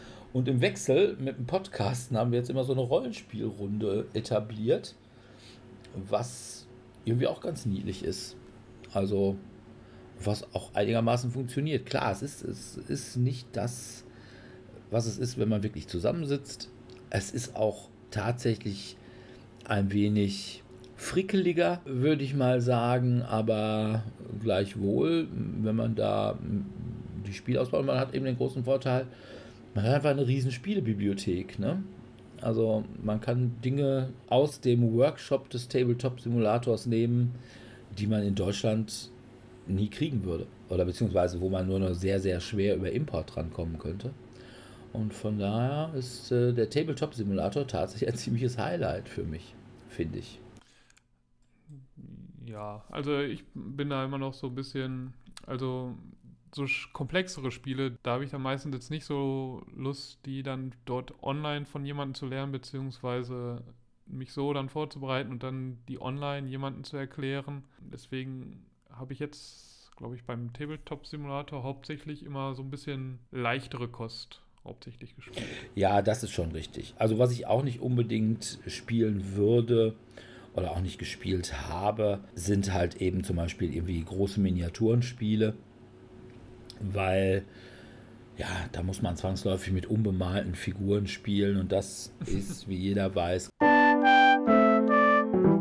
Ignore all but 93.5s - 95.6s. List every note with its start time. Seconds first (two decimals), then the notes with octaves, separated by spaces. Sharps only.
93.61 B3 D4 A5
94.04 G5
94.47 A3 C4 E5
94.90 D5
95.33 F#3
95.44 E3 G3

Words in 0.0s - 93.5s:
Und im Wechsel mit dem Podcasten haben wir jetzt immer so eine Rollenspielrunde etabliert, was irgendwie auch ganz niedlich ist. Also, was auch einigermaßen funktioniert. Klar, es ist, es ist nicht das was es ist, wenn man wirklich zusammensitzt. Es ist auch tatsächlich ein wenig frickeliger, würde ich mal sagen, aber gleichwohl, wenn man da die Spielauswahl, man hat eben den großen Vorteil, man hat einfach eine riesen Spielebibliothek, ne? Also man kann Dinge aus dem Workshop des Tabletop Simulators nehmen, die man in Deutschland nie kriegen würde. Oder beziehungsweise wo man nur noch sehr, sehr schwer über Import drankommen könnte. Und von daher ist äh, der Tabletop-Simulator tatsächlich ein ziemliches Highlight für mich, finde ich. Ja, also ich bin da immer noch so ein bisschen, also so komplexere Spiele, da habe ich dann meistens jetzt nicht so Lust, die dann dort online von jemandem zu lernen, beziehungsweise mich so dann vorzubereiten und dann die online jemandem zu erklären. Deswegen habe ich jetzt, glaube ich, beim Tabletop-Simulator hauptsächlich immer so ein bisschen leichtere Kost hauptsächlich gespielt. Ja, das ist schon richtig. Also was ich auch nicht unbedingt spielen würde oder auch nicht gespielt habe, sind halt eben zum Beispiel irgendwie große Miniaturenspiele, weil ja, da muss man zwangsläufig mit unbemalten Figuren spielen und das ist, wie jeder weiß,